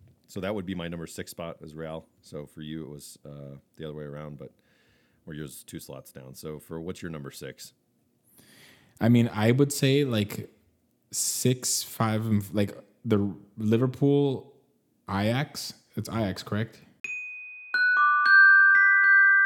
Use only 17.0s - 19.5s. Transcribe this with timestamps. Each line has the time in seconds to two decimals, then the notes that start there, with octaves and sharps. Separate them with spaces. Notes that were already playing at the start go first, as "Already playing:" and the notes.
17.04 D#7
17.74 F#6
17.97 D6
18.26 G6
18.75 B6
19.04 G6